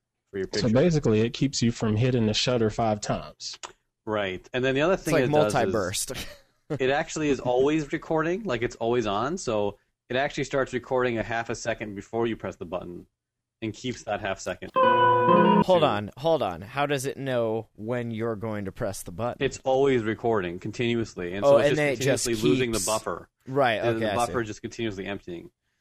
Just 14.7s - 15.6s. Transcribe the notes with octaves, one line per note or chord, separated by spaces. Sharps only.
C5
A#2 B4
F3 G#3 C5
B4
A#4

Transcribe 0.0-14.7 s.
for your picture So basically, it keeps you from hitting the shutter five times. Right. And then the other it's thing like it does is multi-burst. it actually is always recording, like it's always on. So it actually starts recording a half a second before you press the button and keeps that half second.